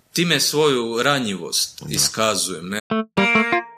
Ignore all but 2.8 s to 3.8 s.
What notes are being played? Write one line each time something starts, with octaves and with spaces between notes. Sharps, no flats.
A3
G3 A#3
A3
F4